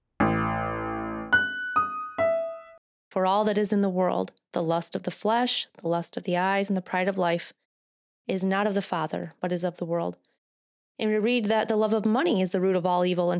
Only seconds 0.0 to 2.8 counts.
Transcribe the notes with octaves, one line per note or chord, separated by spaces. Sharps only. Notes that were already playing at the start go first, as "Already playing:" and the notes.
A1
F#6
D#6
E5